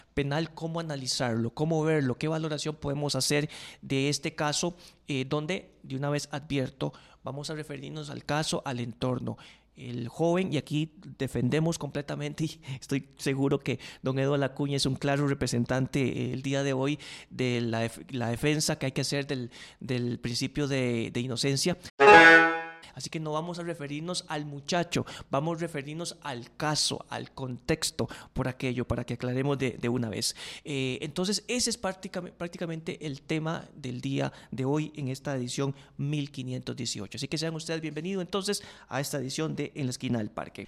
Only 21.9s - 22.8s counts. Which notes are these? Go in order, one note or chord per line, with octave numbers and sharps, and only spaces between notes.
C#3
G#3
E3